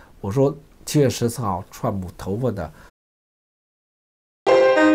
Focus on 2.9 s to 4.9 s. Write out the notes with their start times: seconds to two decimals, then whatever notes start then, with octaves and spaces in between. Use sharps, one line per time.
4.47 G4 C5
4.76 D#4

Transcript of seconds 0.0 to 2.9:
我说七月十四号，川普头发的